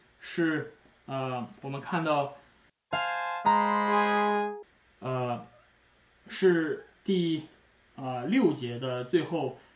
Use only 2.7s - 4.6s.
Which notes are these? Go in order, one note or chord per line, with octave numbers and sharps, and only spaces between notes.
C5 F5 G#5 A5
G#3 C5 A#5 B5
G#4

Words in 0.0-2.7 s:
是。呃，我们看到，